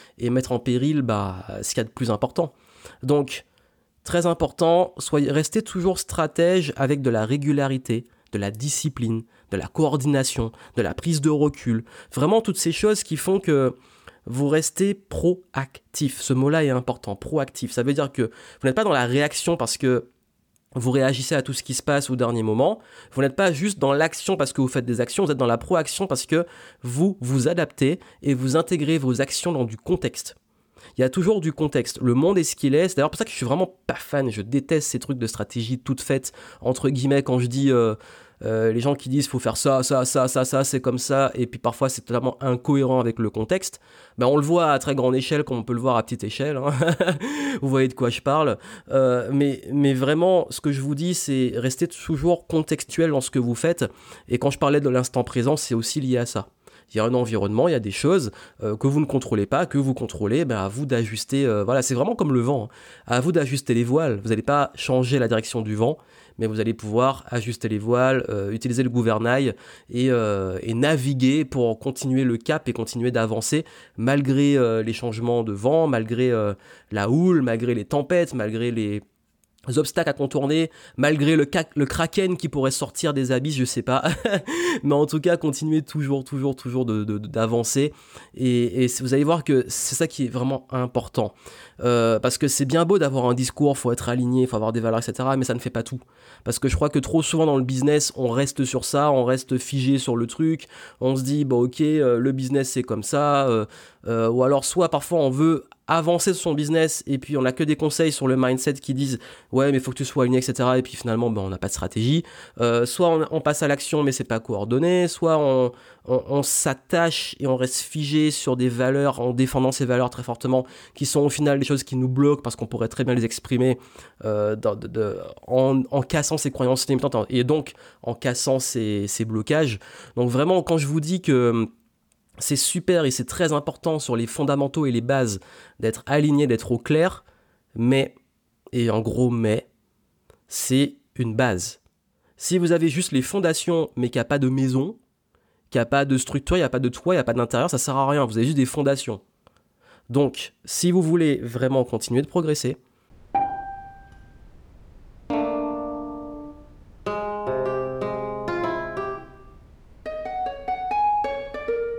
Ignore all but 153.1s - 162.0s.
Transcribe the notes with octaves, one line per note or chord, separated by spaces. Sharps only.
G5
A3 A#3 D4
G#3
C3
G4
G#3
F4
E4
G4
D#5
F#5
C#5
F#5
G#5
C#5
D5
A#4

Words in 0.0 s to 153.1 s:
et, mettre en péril bah, ce qu'il y a de plus important. Donc, très important, soyez, restez toujours stratège avec de la régularité, de la discipline, de la coordination, de la prise de recul. Vraiment toutes ces choses qui font que vous restez proactif. Ce mot-là est important, proactif. Ça veut dire que vous n'êtes pas dans la réaction parce que vous réagissez à tout ce qui se passe au dernier moment. Vous n'êtes pas juste dans l'action parce que vous faites des actions, vous êtes dans la proaction parce que vous vous adaptez et vous intégrez vos actions dans du contexte. Il y a toujours du contexte. Le monde est ce qu'il est. C'est d'ailleurs pour ça que je suis vraiment pas fan. Je déteste ces trucs de stratégie toutes faites, entre guillemets, quand je dis euh, euh, les gens qui disent faut faire ça, ça, ça, ça, ça, c'est comme ça, et puis parfois c'est totalement incohérent avec le contexte. Ben on le voit à très grande échelle comme on peut le voir à petite échelle. Hein. vous voyez de quoi je parle. Euh, mais, mais vraiment, ce que je vous dis, c'est rester toujours contextuel dans ce que vous faites. Et quand je parlais de l'instant présent, c'est aussi lié à ça il y a un environnement, il y a des choses euh, que vous ne contrôlez pas, que vous contrôlez, ben à vous d'ajuster. Euh, voilà, c'est vraiment comme le vent. Hein. À vous d'ajuster les voiles. Vous n'allez pas changer la direction du vent, mais vous allez pouvoir ajuster les voiles, euh, utiliser le gouvernail et, et, naviguer pour continuer le cap et continuer d'avancer malgré les changements de vent, malgré la houle, malgré les tempêtes, malgré les obstacles à contourner, malgré le, le kraken qui pourrait sortir des abysses, je sais pas. Mais en tout cas, continuez toujours, toujours, toujours d'avancer. De, et, et, vous allez voir que c'est ça qui est vraiment important. Euh, parce que c'est bien beau d'avoir un discours, faut être aligné, faut avoir des valeurs, etc. Mais ça ne fait pas tout. Parce que je crois que trop souvent dans le business, on reste sur ça, on reste figé sur le truc. On se dit, bon ok, euh, le business c'est comme ça. Euh, euh, ou alors soit parfois on veut avancer sur son business et puis on a que des conseils sur le mindset qui disent ouais mais faut que tu sois aligné etc et puis finalement ben, on n'a pas de stratégie. Euh, soit on, passe à l'action mais c'est pas coordonné. Soit on, on, s'attache et on reste figé sur des valeurs en défendant ces valeurs très fortement qui sont au final des choses qui nous bloquent parce qu'on pourrait très bien les exprimer euh, de, en, en, cassant ces croyances limitantes et donc en cassant ces, ces blocages. Donc vraiment quand je vous dis que c'est super et c'est très important sur les fondamentaux et les bases d'être aligné, d'être au clair, mais, et en gros mais, c'est une base. Si vous avez juste les fondations mais qu'il n'y a pas de maison, qu'il n'y a pas de structure, il n'y a pas de toit, il n'y a pas d'intérieur, ça sert à rien, vous avez juste des fondations. Donc, si vous voulez vraiment continuer de progresser,